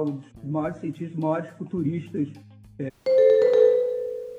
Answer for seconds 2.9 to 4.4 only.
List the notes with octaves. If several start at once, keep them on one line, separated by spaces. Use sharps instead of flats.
C5
A4
A4
B4
A4